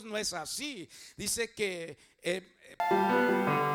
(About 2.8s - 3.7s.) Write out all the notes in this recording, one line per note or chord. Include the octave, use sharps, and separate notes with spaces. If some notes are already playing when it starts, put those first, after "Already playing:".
Already playing: F5 A5
G3
B3
G3
D3